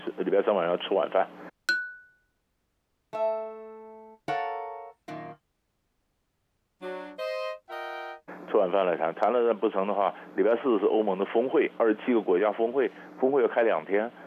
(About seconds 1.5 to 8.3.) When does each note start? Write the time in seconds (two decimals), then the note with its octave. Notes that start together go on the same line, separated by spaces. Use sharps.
1.69 F#6
3.13 A3 E5
4.28 A4 A#4 C#5 F5 F#5
5.08 F#2 A#2 D#3 A#3
6.82 F#3 D4
7.19 C5 D#5
7.70 F4 A#4 D#5 E5 F#5 G5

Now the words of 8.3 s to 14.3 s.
吃晚饭来谈，谈了不成的话，礼拜四是欧盟的峰会，二十七个国家峰会，峰会要开两天，